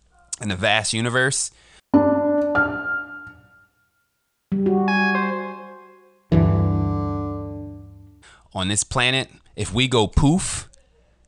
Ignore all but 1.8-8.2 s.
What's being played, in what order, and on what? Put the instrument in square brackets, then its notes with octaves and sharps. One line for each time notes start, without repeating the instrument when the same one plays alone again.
[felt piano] D4
F6
[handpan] G3
F#4
[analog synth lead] G#5
C5
[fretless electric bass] D2 G2 E3 [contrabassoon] D3